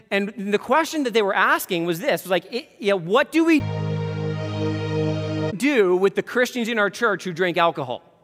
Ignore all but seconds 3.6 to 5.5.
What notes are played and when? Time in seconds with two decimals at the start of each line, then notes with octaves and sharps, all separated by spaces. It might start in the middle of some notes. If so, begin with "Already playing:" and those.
Already playing: G#2 D#3 A#4
4.31 D#5